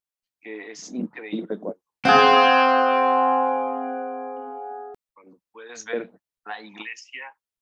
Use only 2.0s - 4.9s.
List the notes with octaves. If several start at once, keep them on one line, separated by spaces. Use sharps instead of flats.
C4 G#4 F5 F#5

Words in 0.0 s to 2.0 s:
que es increíble cuando,